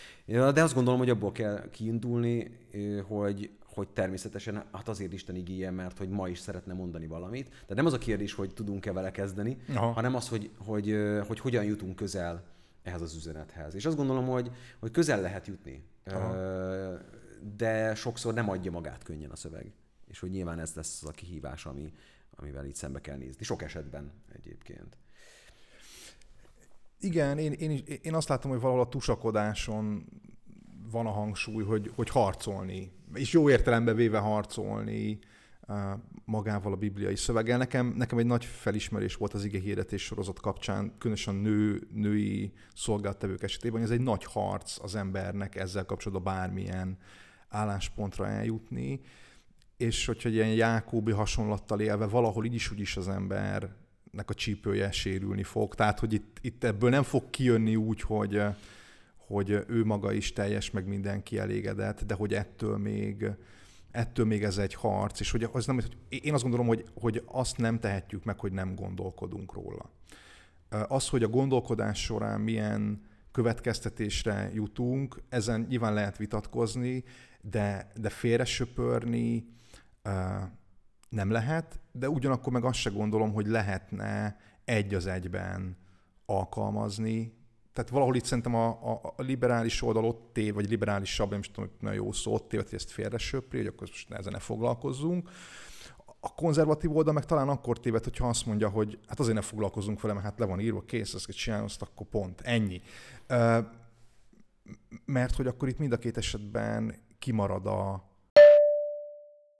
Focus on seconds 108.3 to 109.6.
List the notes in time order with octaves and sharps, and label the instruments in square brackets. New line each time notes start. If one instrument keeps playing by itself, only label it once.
[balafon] D5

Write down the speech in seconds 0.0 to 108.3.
De azt gondolom, hogy abból kell kiindulni, hogy, hogy természetesen hát azért Isten igéje, mert hogy ma is szeretne mondani valamit. Tehát nem az a kérdés, hogy tudunk-e vele kezdeni, Aha. hanem az, hogy, hogy, hogy hogyan jutunk közel ehhez az üzenethez. És azt gondolom, hogy, hogy közel lehet jutni, Aha. de sokszor nem adja magát könnyen a szöveg. És hogy nyilván ez lesz az a kihívás, ami, amivel itt szembe kell nézni. Sok esetben egyébként. Igen, én, én, én azt látom, hogy valahol a tusakodáson van a hangsúly, hogy, hogy harcolni, és jó értelembe véve harcolni magával a bibliai szöveggel. Nekem, nekem egy nagy felismerés volt az ige hirdetés sorozat kapcsán, különösen nő, női szolgáltevők esetében, hogy ez egy nagy harc az embernek ezzel kapcsolatban bármilyen álláspontra eljutni, és hogyha ilyen Jákóbi hasonlattal élve valahol így is úgy is az ember nek a csípője sérülni fog. Tehát, hogy itt, itt ebből nem fog kijönni úgy, hogy, hogy ő maga is teljes, meg mindenki elégedett, de hogy ettől még, ettől még ez egy harc, és hogy az nem, hogy én azt gondolom, hogy, hogy azt nem tehetjük meg, hogy nem gondolkodunk róla. Az, hogy a gondolkodás során milyen következtetésre jutunk, ezen nyilván lehet vitatkozni, de, de félre söpörni, nem lehet, de ugyanakkor meg azt se gondolom, hogy lehetne egy az egyben alkalmazni. Tehát valahol itt szerintem a, a, a liberális oldal ott tév, vagy liberálisabb, nem is tudom, hogy nagyon jó szó, ott tév, hogy ezt félre söpri, hogy akkor most ezen ne foglalkozzunk. A konzervatív oldal meg talán akkor téved, hogyha azt mondja, hogy hát azért ne foglalkozunk vele, mert hát le van írva, kész, ezt csinálni, azt akkor pont, ennyi. Mert hogy akkor itt mind a két esetben kimarad a,